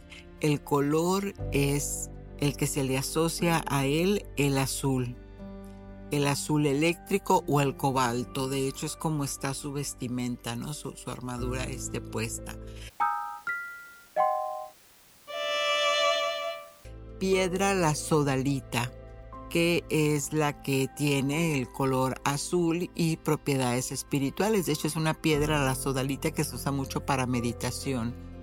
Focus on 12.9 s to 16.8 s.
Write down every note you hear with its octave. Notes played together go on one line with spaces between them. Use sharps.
G#5 A#5 D#6 E6 G6
F6 B6
D#5 F#5 G5 C6
D5 E5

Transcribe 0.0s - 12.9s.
El color es el que se le asocia a él, el azul el azul eléctrico o el cobalto. De hecho, es como está su vestimenta, ¿no? Su, armadura esté puesta.